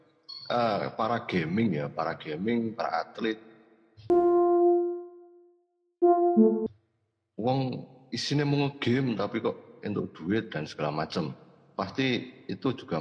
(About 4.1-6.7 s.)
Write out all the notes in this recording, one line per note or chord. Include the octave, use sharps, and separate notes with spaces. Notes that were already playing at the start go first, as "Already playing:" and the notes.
Already playing: F4
F4
A3